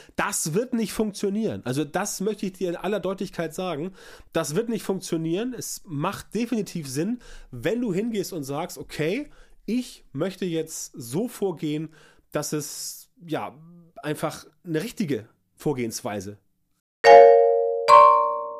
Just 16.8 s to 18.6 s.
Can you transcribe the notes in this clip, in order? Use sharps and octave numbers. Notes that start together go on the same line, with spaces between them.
A#4 C#5 F5 G#5
D5 A#5 C6 C#6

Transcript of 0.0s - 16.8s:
Das wird nicht funktionieren. Also das möchte ich dir in aller Deutlichkeit sagen. Das wird nicht funktionieren. Es macht definitiv Sinn, wenn du hingehst und sagst, okay, ich möchte jetzt so vorgehen, dass es ja einfach eine richtige Vorgehensweise